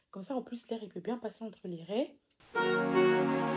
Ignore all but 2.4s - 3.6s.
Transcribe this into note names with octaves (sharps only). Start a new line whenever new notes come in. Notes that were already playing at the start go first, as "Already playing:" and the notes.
D#3 F#3 A#3 C#4 F#4 A#4
F#4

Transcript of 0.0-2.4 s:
Comme ça, en plus, l'air, il peut bien passer entre les raies.